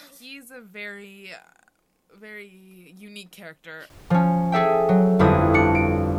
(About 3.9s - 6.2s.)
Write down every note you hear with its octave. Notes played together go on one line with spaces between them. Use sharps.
F3 C#4
G#4 A4 E5 G5
F#3
G1 F2 G3 E4 D#6
D4 C#7
D7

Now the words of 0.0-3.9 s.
he's a very very unique character.